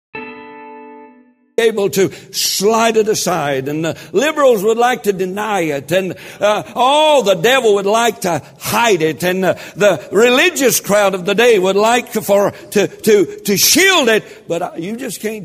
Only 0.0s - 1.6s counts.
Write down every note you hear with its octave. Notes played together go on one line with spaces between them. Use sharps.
B3 D4 A4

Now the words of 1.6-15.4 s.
able to slide it aside. And the liberals would like to deny it. And uh, oh, the devil would like to hide it. And uh, the religious crowd of the day would like for, to, to, to shield it. But uh, you just can't